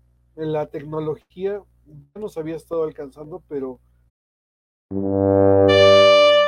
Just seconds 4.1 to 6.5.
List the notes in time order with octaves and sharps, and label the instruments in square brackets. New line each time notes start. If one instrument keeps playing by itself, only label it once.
[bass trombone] G2
[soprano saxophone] D5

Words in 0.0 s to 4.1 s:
en la tecnología ya nos había estado alcanzando, pero